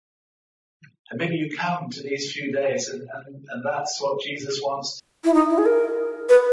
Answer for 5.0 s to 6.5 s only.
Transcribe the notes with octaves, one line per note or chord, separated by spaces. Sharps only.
E4
D#4
E4
G#4
A#4
B4